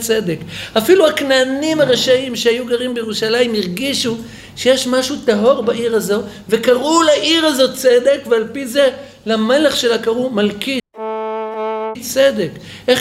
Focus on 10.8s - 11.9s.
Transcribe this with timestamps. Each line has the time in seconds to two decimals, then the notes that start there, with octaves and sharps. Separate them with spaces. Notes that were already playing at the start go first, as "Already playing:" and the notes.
10.97 A3
11.56 A3